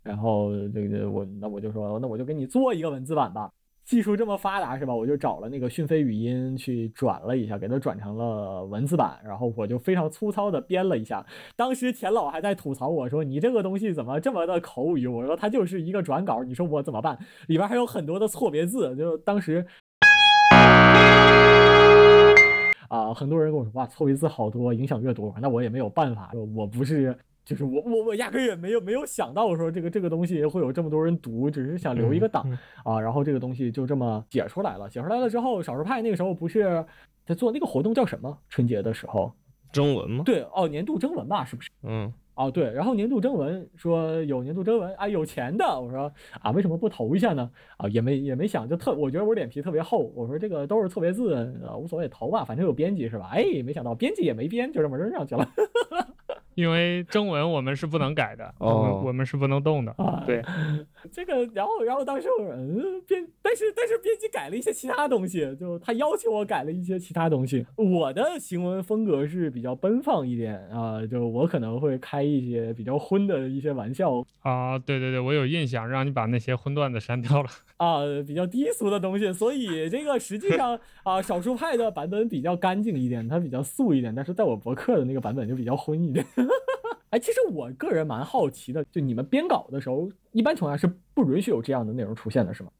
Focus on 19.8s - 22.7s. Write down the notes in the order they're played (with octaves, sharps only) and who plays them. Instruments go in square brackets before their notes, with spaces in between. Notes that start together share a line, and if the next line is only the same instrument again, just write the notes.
[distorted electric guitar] G#5 [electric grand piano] G#6
[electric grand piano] B1
[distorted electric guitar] G#4
[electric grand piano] C7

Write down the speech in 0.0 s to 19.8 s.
然后这个我那我就说那我就给你做一个文字版吧。技术这么发达是吧？我就找了那个讯飞语音去转了一下，给它转成了文字版，然后我就非常粗糙的编了一下。当时钱老还在吐槽我说：“你这个东西怎么这么的口语？”我说：“它就是一个转稿，你说我怎么办？里边还有很多的错别字。”就当时